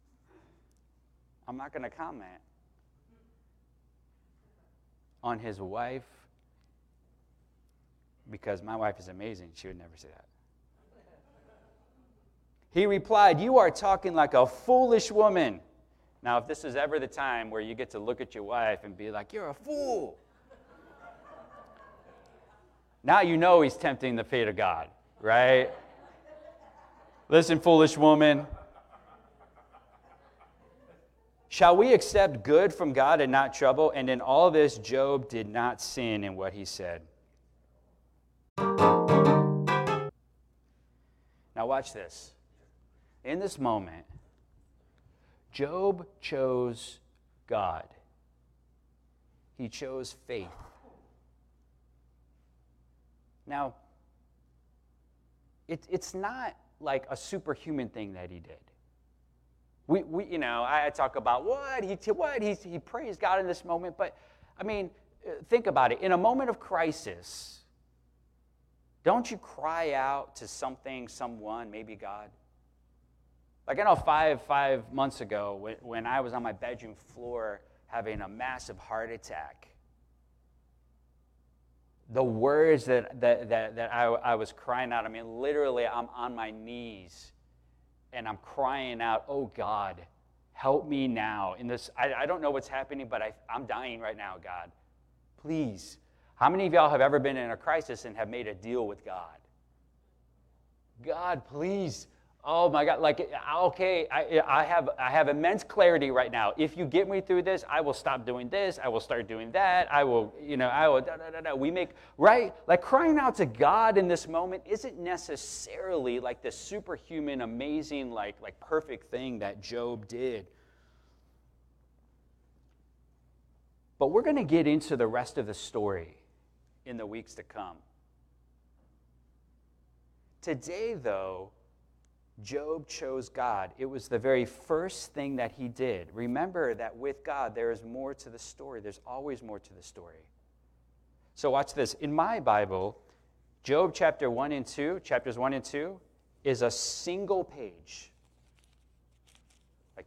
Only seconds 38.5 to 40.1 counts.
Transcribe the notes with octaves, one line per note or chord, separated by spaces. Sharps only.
G3 A#3
F3 G#3 A#3 B3 D#4
D#3 G3 A#3 C#4 C#5
D3 G3 D4 D#4
B3 G4 B4 C5 G5 G#5
G#4 A4 G#5